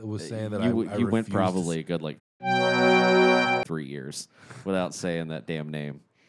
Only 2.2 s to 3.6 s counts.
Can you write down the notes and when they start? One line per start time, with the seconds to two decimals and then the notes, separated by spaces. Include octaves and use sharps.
2.43 B2 F#3 G5